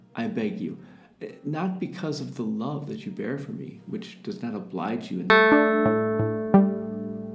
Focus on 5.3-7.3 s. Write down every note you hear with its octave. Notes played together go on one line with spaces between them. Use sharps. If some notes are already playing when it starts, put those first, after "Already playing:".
Already playing: G3 A3
D4
A2
A2
G3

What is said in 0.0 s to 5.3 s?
I beg you, eh, not because of the love that you bear for me, which does not oblige you in